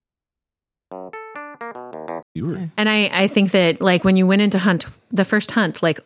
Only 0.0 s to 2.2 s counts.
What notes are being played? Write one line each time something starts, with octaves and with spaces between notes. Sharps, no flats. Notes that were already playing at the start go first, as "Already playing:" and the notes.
F#2
A4
D4
A#3
B2
D#2
E2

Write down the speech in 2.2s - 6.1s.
You were. And I, I think that like when you went into hunt, the first hunt, like